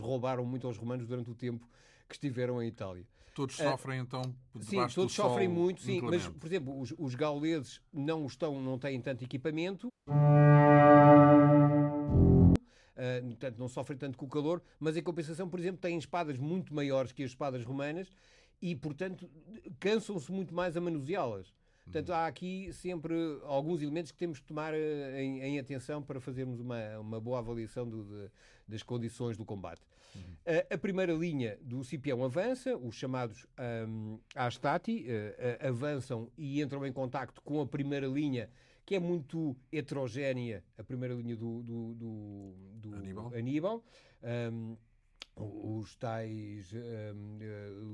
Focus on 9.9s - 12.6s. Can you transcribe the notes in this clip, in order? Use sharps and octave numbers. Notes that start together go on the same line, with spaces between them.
D3
F1